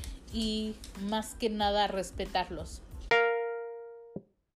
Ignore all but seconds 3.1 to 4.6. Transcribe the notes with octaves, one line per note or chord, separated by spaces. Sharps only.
A#4 F5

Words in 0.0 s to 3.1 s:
y más que nada respetarlos.